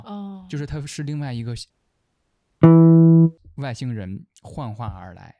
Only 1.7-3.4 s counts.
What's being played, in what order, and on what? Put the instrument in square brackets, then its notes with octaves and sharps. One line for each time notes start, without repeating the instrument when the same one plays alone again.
[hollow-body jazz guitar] E3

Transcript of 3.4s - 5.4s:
外星人幻化而来。